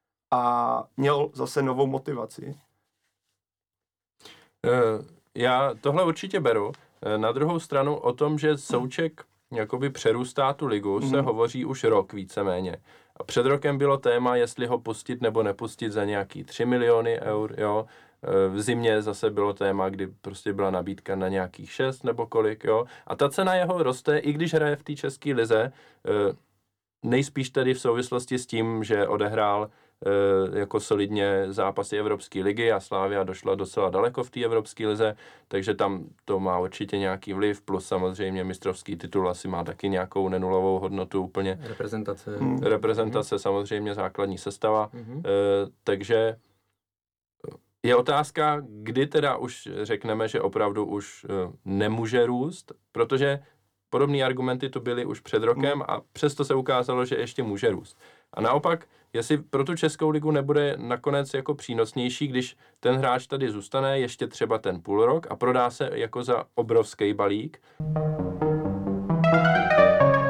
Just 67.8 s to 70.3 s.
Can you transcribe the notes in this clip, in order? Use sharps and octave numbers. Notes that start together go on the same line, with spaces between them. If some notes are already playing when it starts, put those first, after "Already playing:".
Already playing: D#3
D#3
F#2
D#3
G2
G2
E3
E5
E3 F5
F#5
F#2 G5
D#5
F#2 D5
C#3 C#5
C#5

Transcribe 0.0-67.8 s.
a měl zase novou motivaci. Uh, já tohle určitě beru. Na druhou stranu o tom, že Souček jakoby přerůstá tu ligu, mm. se hovoří už rok víceméně. A před rokem bylo téma, jestli ho pustit nebo nepustit za nějaký 3 miliony eur, jo. E, v zimě zase bylo téma, kdy prostě byla nabídka na nějakých 6 nebo kolik, jo. A ta cena jeho roste, i když hraje v té české lize, e, nejspíš tedy v souvislosti s tím, že odehrál jako solidně zápasy Evropské ligy a Slávia došla docela daleko v té Evropské lize, takže tam to má určitě nějaký vliv, plus samozřejmě mistrovský titul asi má taky nějakou nenulovou hodnotu úplně. Reprezentace. Hmm. Reprezentace, hmm. samozřejmě základní sestava, hmm. e, takže je otázka, kdy teda už řekneme, že opravdu už e, nemůže růst, protože Podobné argumenty tu byly už před rokem a přesto se ukázalo, že ještě může růst. A naopak, jestli pro tu Českou ligu nebude nakonec jako přínosnější, když ten hráč tady zůstane ještě třeba ten půl rok a prodá se jako za obrovský balík,